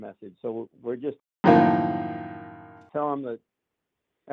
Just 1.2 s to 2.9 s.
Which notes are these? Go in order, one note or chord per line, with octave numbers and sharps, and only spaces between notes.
F#2 A2 D#3 F3 A#3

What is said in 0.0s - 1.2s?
message. So we're just